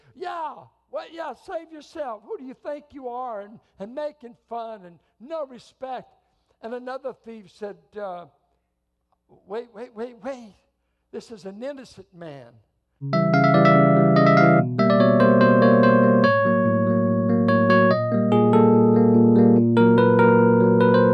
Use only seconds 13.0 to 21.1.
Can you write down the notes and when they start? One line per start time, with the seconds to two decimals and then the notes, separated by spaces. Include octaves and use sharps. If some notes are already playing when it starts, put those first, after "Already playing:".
Already playing: C#3
13.13 E3 G3 E5
13.34 C#3 F5
13.44 E5
13.54 E3 G3 D5
13.65 E5
13.75 C#3
13.96 E3 G3
14.16 C#3 D#5
14.27 E5
14.37 E3 G3 F5
14.58 B2
14.78 G3 A#3 E5
14.90 D5
15.00 B2 C#5
15.20 G3 A#3 C5
15.41 B2 C5
15.62 G3 A#3 C#5
15.83 B2 C5
16.03 G3 A#3
16.24 A2 C#5
16.45 F#3 A#3
16.65 A2
16.86 F#3 A#3
17.08 A2
17.29 F#3 A#3
17.48 A2 C#5
17.69 F#3 A#3 C#5
17.91 A#2 D#5
18.12 G3 A#3
18.32 A#2 G#4
18.53 G3 A#3 A4
18.74 A#2
18.94 G3 A#3
19.15 A#2
19.36 G3 A#3
19.57 A#2
19.77 F#3 A#3 A#4
19.98 A#2 B4
20.19 F#3 A#3 A#4
20.40 A#2
20.60 F#3 A#3
20.81 A#2 B4
20.94 C5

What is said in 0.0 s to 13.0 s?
Yeah, well, yeah, save yourself. Who do you think you are? And, and making fun and no respect. And another thief said, uh, Wait, wait, wait, wait. This is an innocent man.